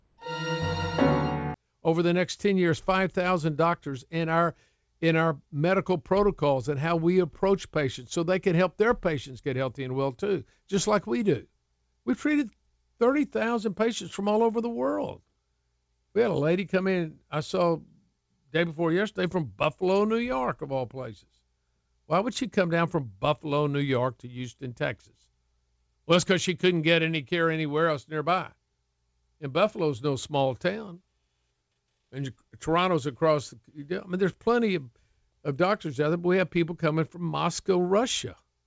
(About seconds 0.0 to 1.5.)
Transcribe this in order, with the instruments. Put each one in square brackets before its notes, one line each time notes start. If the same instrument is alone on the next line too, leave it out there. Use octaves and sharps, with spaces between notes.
[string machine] D#3 E3 [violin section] B4 A#5 F6
[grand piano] F#1
[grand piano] D#2 D3 F#3 [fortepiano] B3 C#4